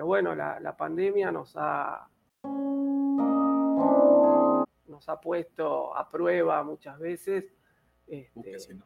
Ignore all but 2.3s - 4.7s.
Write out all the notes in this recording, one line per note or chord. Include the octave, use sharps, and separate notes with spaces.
C#4
A#3 D#5
E3 C4 D4
G#4 C6